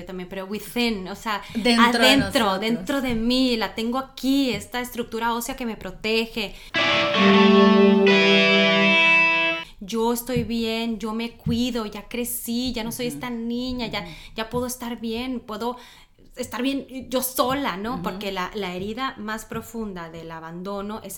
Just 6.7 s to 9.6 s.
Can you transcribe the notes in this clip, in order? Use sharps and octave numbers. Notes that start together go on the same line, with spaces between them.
E4 D5
G3 A3 A#3
A3
E4 B4